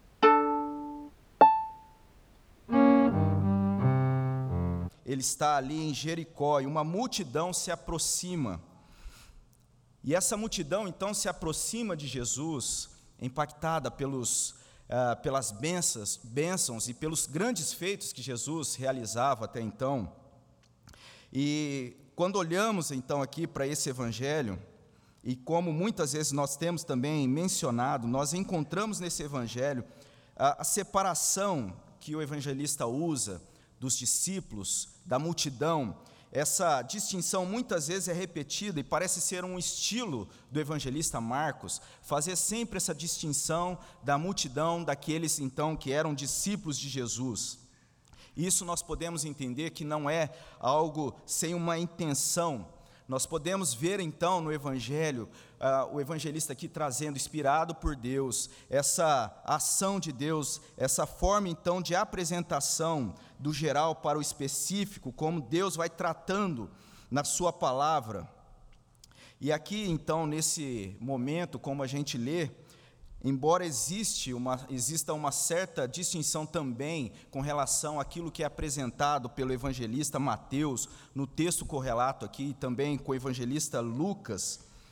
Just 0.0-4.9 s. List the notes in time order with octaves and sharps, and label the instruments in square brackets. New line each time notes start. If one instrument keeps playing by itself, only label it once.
[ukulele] D4 A4
[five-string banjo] A5
[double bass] A#3 C#4
G2 D#3
G3
C3
F2